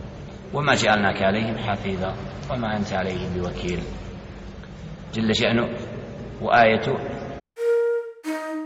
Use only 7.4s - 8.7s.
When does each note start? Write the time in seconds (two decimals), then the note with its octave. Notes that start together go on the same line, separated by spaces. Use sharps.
7.58 A#4
8.25 D#4